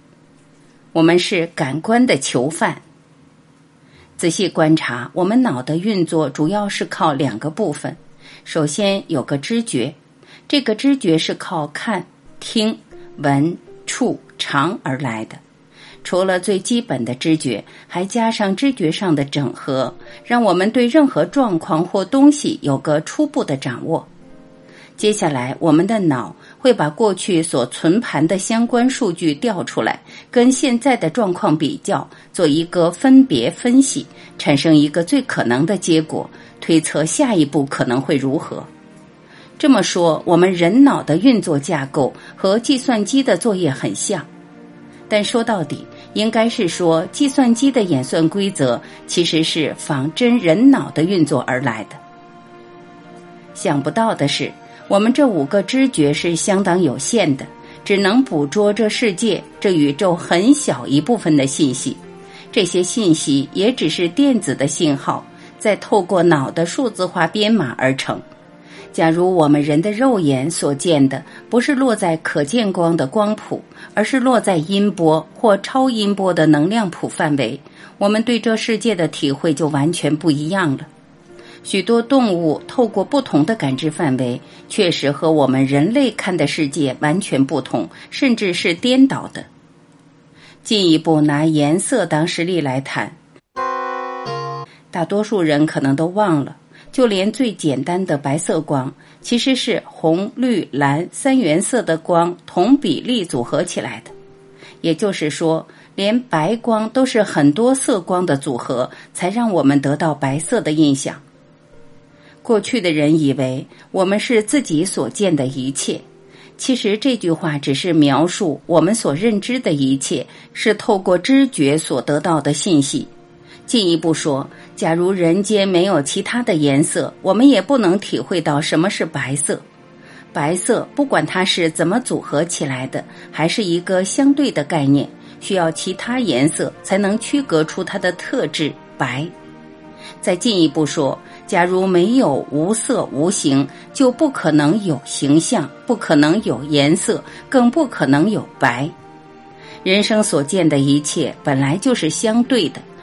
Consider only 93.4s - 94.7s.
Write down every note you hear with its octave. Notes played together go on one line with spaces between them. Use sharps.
C4 F#4 B4 C5
C#3 F4 A#4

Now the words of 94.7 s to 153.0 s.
大多数人可能都忘了，就连最简单的白色光，其实是红、绿、蓝三原色的光同比例组合起来的。也就是说，连白光都是很多色光的组合，才让我们得到白色的印象。过去的人以为我们是自己所见的一切，其实这句话只是描述我们所认知的一切是透过知觉所得到的信息。进一步说，假如人间没有其他的颜色，我们也不能体会到什么是白色。白色不管它是怎么组合起来的，还是一个相对的概念，需要其他颜色才能区隔出它的特质白。再进一步说，假如没有无色无形，就不可能有形象，不可能有颜色，更不可能有白。人生所见的一切本来就是相对的，